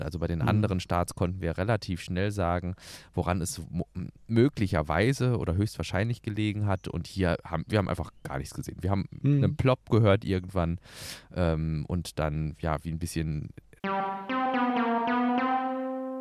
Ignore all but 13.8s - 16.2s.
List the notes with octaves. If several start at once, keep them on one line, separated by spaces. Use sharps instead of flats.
G3
C4
B3
A#3
B3
C4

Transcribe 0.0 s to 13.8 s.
Also bei den mhm. anderen Starts konnten wir relativ schnell sagen, woran es möglicherweise oder höchstwahrscheinlich gelegen hat. Und hier haben wir haben einfach gar nichts gesehen. Wir haben mhm. einen Plop gehört irgendwann ähm, und dann ja wie ein bisschen